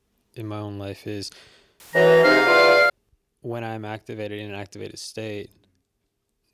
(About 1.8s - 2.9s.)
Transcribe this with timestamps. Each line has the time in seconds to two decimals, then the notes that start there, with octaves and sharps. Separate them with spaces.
1.95 F#2 E3 A#5
2.24 G#2 C3 D#4 F5
2.46 E2 F4 D5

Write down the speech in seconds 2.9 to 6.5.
when I'm activated in an activated state,